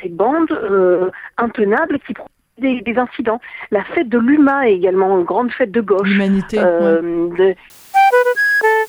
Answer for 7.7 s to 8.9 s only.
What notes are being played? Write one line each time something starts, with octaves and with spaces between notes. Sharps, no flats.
G5
B4
B4
G#6
A4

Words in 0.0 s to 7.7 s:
bandes euh, intenables qui des, des, incidents. La fête de l'UMA est également une grande fête de gauche. L'humanité. Euh,